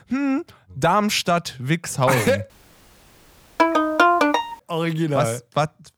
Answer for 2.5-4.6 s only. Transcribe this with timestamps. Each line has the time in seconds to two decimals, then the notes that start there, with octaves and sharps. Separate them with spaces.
3.60 E4
3.75 D#4
4.00 F4
4.21 D4
4.34 A#5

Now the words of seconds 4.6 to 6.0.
Original. was, was,